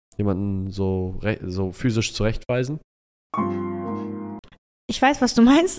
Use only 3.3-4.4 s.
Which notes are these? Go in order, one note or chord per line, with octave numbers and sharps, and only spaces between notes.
C#6
G2 F3 C4 C6
G#2 F3 A#3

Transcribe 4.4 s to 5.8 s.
Ich weiß, was du meinst.